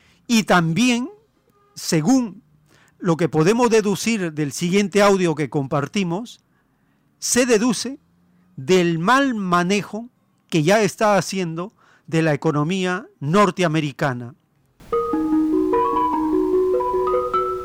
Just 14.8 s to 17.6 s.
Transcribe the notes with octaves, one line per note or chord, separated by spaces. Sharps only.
A#4 D#6
D#4
D#4
F#4
A#4 B5
C#6
D#4 B5
D#4 A#5
F#4
F#4
B4
B5
F#4
D#6
B4
F#4 E6